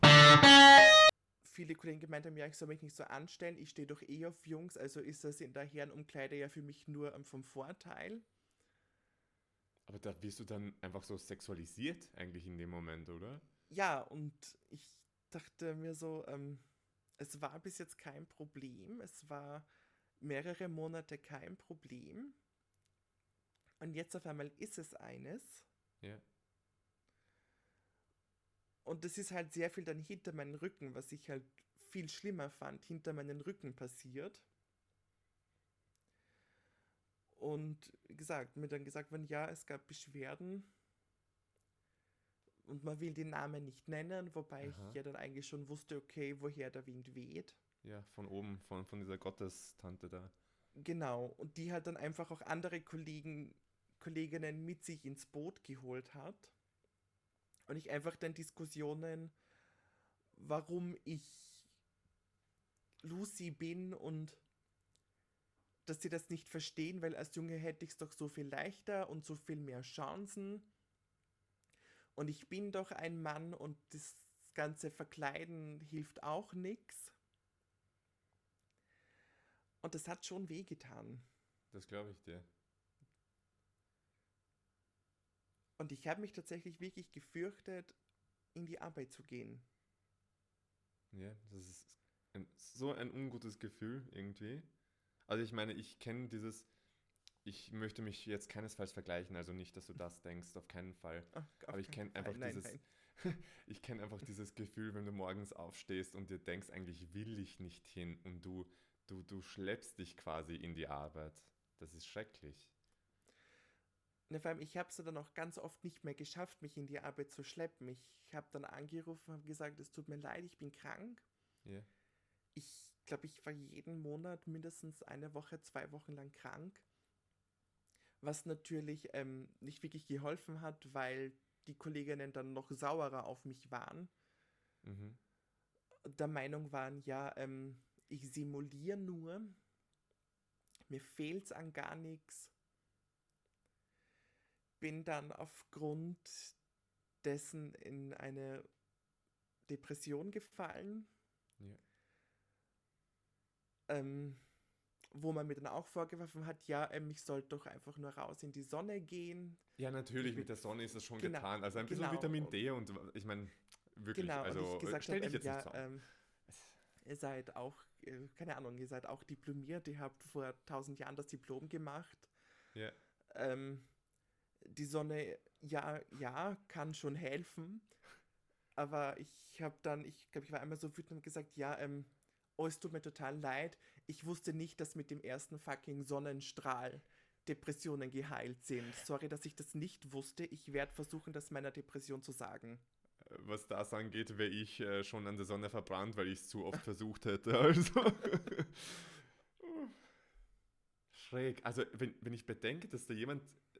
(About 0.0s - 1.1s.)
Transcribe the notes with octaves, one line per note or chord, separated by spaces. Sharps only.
D3
C#4
D#5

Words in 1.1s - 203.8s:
viele Kollegen gemeint haben, ja, ich soll mich nicht so anstellen, ich stehe doch eh auf Jungs, also ist das in der Herrenumkleide ja für mich nur ähm, vom Vorteil. Aber da wirst du dann einfach so sexualisiert eigentlich in dem Moment, oder? Ja, und ich dachte mir so, ähm, es war bis jetzt kein Problem, es war mehrere Monate kein Problem. Und jetzt auf einmal ist es eines. Ja. Und das ist halt sehr viel dann hinter meinen Rücken, was ich halt viel schlimmer fand, hinter meinen Rücken passiert. Und gesagt, mir dann gesagt worden, ja, es gab Beschwerden. Und man will den Namen nicht nennen, wobei Aha. ich ja dann eigentlich schon wusste, okay, woher der Wind weht. Ja, von oben, von, von dieser Gottestante da. Genau, und die halt dann einfach auch andere Kollegen, Kolleginnen mit sich ins Boot geholt hat. Und ich einfach dann Diskussionen, warum ich Lucy bin und dass sie das nicht verstehen, weil als Junge hätte ich es doch so viel leichter und so viel mehr Chancen. Und ich bin doch ein Mann und das ganze Verkleiden hilft auch nichts. Und das hat schon wehgetan. Das glaube ich dir. Und ich habe mich tatsächlich wirklich gefürchtet, in die Arbeit zu gehen. Ja, das ist ein, so ein ungutes Gefühl irgendwie. Also ich meine, ich kenne dieses, ich möchte mich jetzt keinesfalls vergleichen, also nicht, dass du das denkst, auf keinen Fall. Ach, Aber ich kenne einfach nein, dieses, nein. ich kenne einfach dieses Gefühl, wenn du morgens aufstehst und dir denkst, eigentlich will ich nicht hin und du, du, du schleppst dich quasi in die Arbeit. Das ist schrecklich. Ne, vor allem, ich habe es dann auch ganz oft nicht mehr geschafft, mich in die Arbeit zu schleppen. Ich habe dann angerufen und gesagt, es tut mir leid, ich bin krank. Yeah. Ich glaube, ich war jeden Monat mindestens eine Woche, zwei Wochen lang krank. Was natürlich ähm, nicht wirklich geholfen hat, weil die Kolleginnen dann noch sauerer auf mich waren. Mhm. Der Meinung waren, ja, ähm, ich simuliere nur, mir fehlt es an gar nichts bin dann aufgrund dessen in eine Depression gefallen. Ja. Ähm, wo man mir dann auch vorgeworfen hat, ja, ähm, ich sollte doch einfach nur raus in die Sonne gehen. Ja, natürlich, mit der Sonne ist das schon genau, getan. Also ein bisschen genau. Vitamin D und ich meine, wirklich, genau, also gesagt stell dich hab, jetzt ähm, nicht ja, ähm, Ihr seid auch, äh, keine Ahnung, ihr seid auch diplomiert, ihr habt vor tausend Jahren das Diplom gemacht. Ja. Ähm, die Sonne, ja, ja, kann schon helfen. Aber ich habe dann, ich glaube, ich war einmal so wütend und gesagt, ja, ähm, oh, es tut mir total leid. Ich wusste nicht, dass mit dem ersten fucking Sonnenstrahl Depressionen geheilt sind. Sorry, dass ich das nicht wusste. Ich werde versuchen, das meiner Depression zu sagen. Was das angeht, wäre ich äh, schon an der Sonne verbrannt, weil ich es zu oft versucht hätte. Also. Schräg. Also, wenn, wenn ich bedenke, dass da jemand